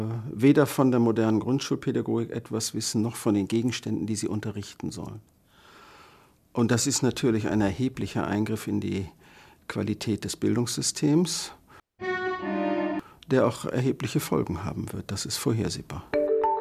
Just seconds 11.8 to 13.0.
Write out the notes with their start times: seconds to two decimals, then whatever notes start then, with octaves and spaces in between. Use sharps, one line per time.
12.02 F#4
12.43 G3 D4 D#4 F4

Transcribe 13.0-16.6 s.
der auch erhebliche Folgen haben wird. Das ist vorhersehbar.